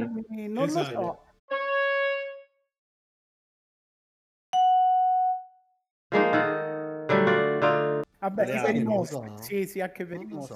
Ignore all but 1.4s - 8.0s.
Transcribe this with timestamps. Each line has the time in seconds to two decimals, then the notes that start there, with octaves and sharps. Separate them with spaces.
1.51 C#5
4.53 F#5
6.12 F3 G#3 A#3 D#4
6.33 D#3 A4 F#5
7.09 D3 F#3 G3 A3
7.27 F4 F#4 D5
7.62 D3 D#4 F4